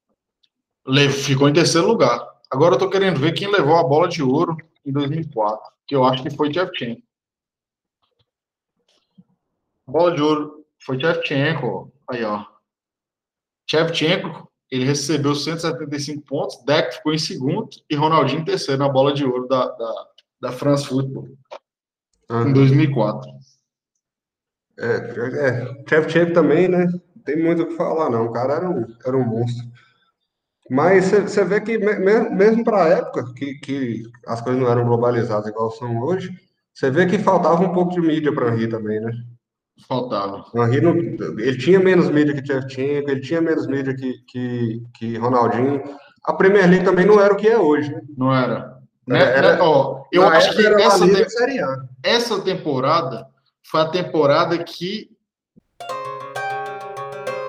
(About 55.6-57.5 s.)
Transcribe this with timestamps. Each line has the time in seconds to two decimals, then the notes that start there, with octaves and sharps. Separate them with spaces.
55.80 F5
55.89 C#3 C5 D#5
56.05 C#3
56.20 C#3
56.35 C#3 D#5 G5
56.50 C#3
56.66 G3
56.81 C#3
56.97 C#3
57.12 G3
57.27 C#3 C5 D#5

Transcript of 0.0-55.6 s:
é, ficou em terceiro lugar. Agora eu tô querendo ver quem levou a bola de ouro em 2004, que eu acho que foi Shevchenko. Bola de ouro foi Shevchenko. Aí, ó. Shevchenko, ele recebeu 175 pontos, Deck ficou em segundo e Ronaldinho em terceiro na bola de ouro da, da, da France Football. Uhum. Em 2004. É, é, Shevchenko também, né? Tem muito o que falar, não. O cara era um, era um monstro. Mas você vê que, mesmo, mesmo para a época, que, que as coisas não eram globalizadas igual são hoje, você vê que faltava um pouco de mídia para Henry também, né? Faltava. O Henry não, ele tinha menos mídia que Shevchenko, ele tinha menos mídia que, que, que Ronaldinho. A Premier League também não era o que é hoje. Não era. Né? Era, né? Ó, eu acho que essa, te... essa temporada foi a temporada que